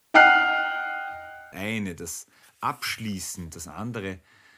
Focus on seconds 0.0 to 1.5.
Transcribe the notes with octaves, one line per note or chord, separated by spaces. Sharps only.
D#5 F#5 G5 F6 F#6 C7